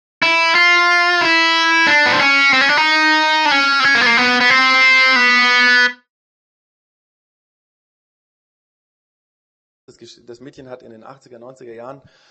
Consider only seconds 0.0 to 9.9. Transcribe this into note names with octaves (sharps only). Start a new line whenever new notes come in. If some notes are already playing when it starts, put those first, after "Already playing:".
E4
F4
E4
D4
B3
C4
C#4
C4
C#4
D4
D#4
D4
C#4
C4
C#4
A#3
B3
A#3
B3
B3
C4
B3